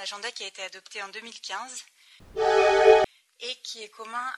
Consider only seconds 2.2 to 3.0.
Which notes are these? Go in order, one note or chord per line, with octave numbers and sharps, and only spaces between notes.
G4 A4 D#5 F#5 G#5